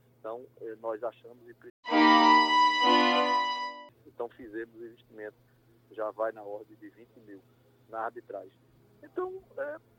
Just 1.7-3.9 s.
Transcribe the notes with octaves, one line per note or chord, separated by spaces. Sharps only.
A#3 D#4 G4 B5
B3 D4 F4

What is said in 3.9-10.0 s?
então fizemos o investimento, já vai na ordem de 20 mil na arbitragem. Então, é,